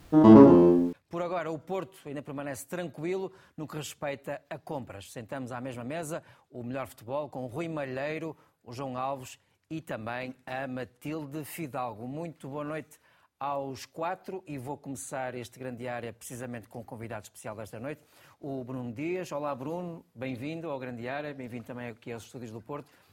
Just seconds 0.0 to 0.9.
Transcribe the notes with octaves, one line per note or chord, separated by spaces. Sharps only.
D#3
A2
C#3
F2